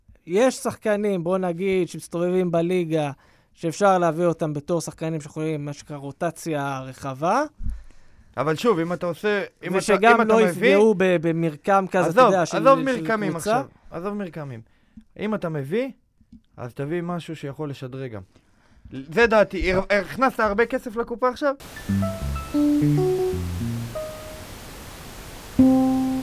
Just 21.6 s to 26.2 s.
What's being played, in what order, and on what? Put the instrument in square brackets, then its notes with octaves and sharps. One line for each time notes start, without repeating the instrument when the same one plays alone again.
[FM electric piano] A6
G2
E5
C#2
E6
D4
D3
F#4
F#4
F2
A#2
D#5
[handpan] C4